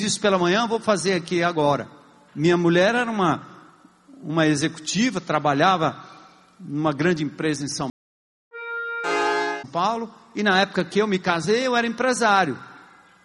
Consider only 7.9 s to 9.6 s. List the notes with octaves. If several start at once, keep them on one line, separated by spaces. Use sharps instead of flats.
A#4
F3 D4 G#4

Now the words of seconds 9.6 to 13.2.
Paulo, e na época que eu me casei, eu era empresário.